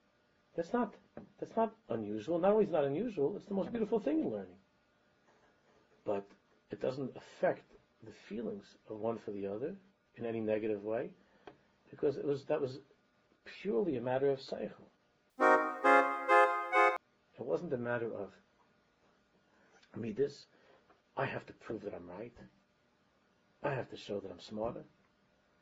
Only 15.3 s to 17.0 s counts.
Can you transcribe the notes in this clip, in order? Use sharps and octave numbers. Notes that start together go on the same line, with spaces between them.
C4 D#4 F#4 A#4
C#4 F4 G#4 C5
F4 G#4 C5
F4 G#4 C5 F#5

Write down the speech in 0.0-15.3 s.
That's not, that's not unusual. Not only is not unusual, it's the most beautiful thing in learning. But it doesn't affect the feelings of one for the other in any negative way, because it was, that was purely a matter of seichel.